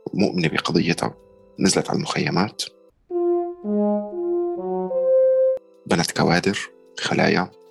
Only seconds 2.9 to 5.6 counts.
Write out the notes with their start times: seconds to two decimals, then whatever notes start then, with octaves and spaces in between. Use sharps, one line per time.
3.10 F4
3.65 G#3
4.12 F4
4.56 F#3
4.90 C5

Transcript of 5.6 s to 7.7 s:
بنت كوادر خلايا